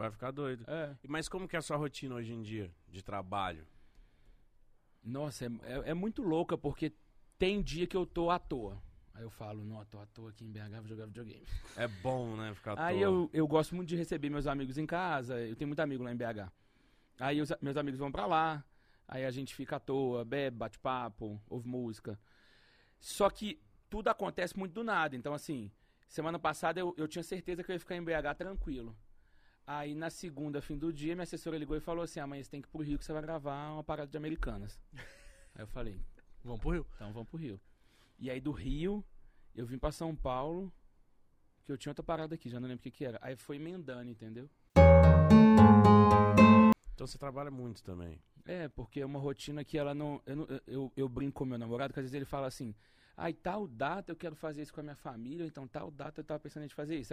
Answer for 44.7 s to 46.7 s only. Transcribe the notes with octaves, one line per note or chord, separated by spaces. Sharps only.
E2 C#5
D#3
A3
G#2
G#3
G#2
A3 C5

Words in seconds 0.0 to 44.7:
Vai ficar doido. É. Mas como que é a sua rotina hoje em dia de trabalho? Nossa, é, é, é muito louca, porque tem dia que eu tô à toa. Aí eu falo, não, tô à toa aqui em BH, vou jogar videogame. É bom, né? Ficar à Aí toa. eu, eu gosto muito de receber meus amigos em casa, eu tenho muito amigo lá em BH. Aí os- meus amigos vão pra lá, aí a gente fica à toa, bebe, bate papo, ouve música. Só que tudo acontece muito do nada, então assim, semana passada eu, eu tinha certeza que eu ia ficar em BH tranquilo. Aí na segunda, fim do dia, minha assessora ligou e falou assim, amanhã você tem que ir pro Rio que você vai gravar uma parada de Americanas. aí eu falei, Vamos pro Rio. então vamos pro Rio. E aí do Rio, eu vim pra São Paulo, que eu tinha outra parada aqui, já não lembro o que que era. Aí foi emendando, entendeu?